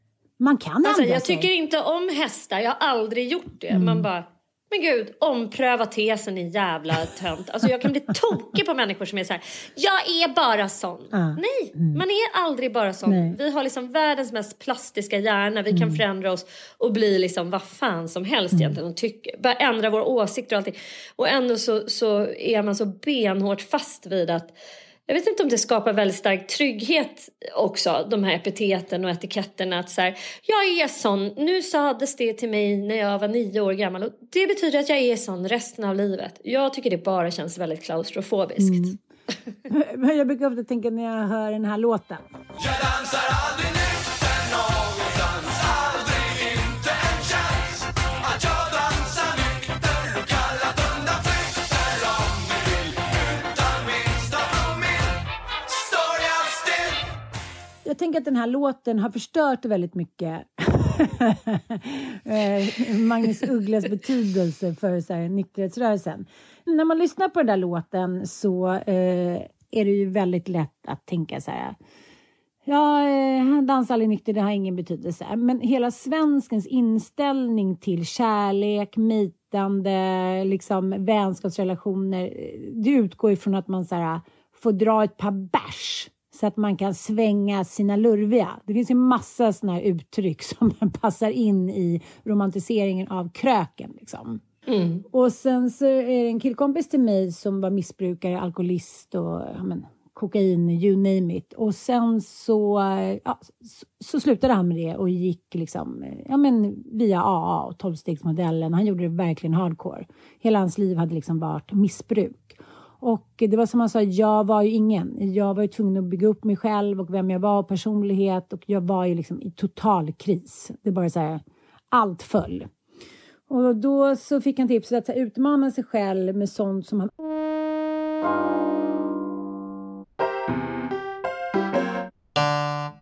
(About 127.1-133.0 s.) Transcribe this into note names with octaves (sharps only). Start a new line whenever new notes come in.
D#4
G2 F4 G#5
G4 A#4 C5 E5 A#5
E2 C3
G4
C5 F5
G3 E4 G4
F#3 A#3 C4 F4 C#5
D3